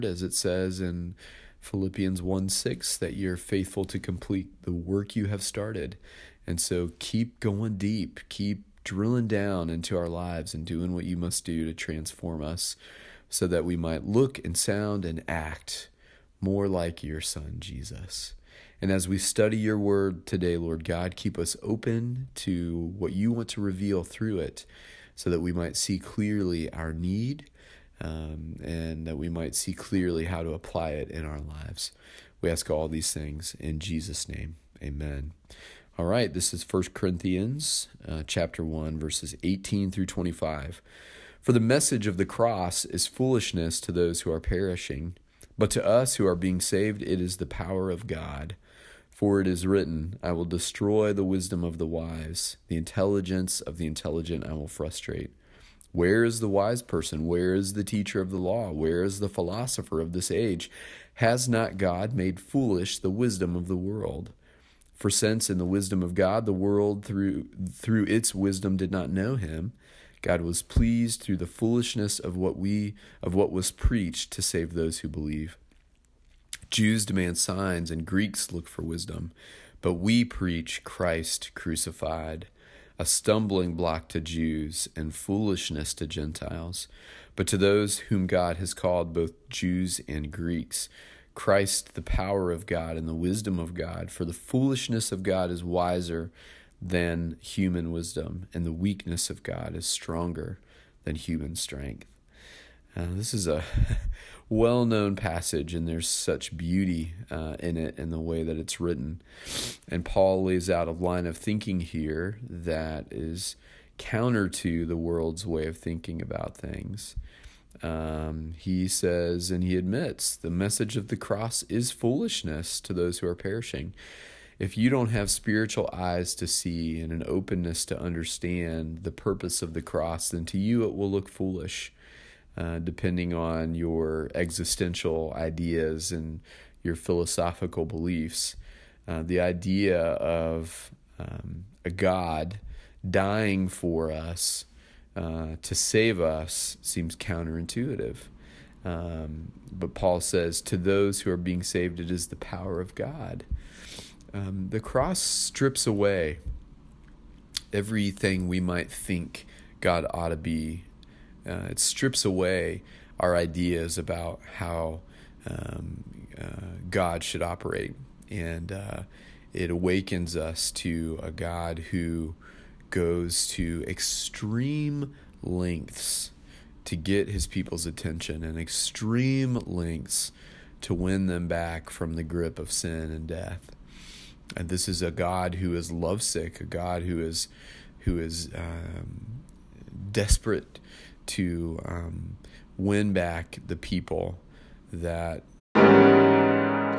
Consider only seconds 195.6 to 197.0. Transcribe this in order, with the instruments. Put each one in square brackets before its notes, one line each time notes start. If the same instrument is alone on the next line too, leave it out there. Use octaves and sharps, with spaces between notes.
[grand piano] G#2 D#3 E3 G3 B3 C#4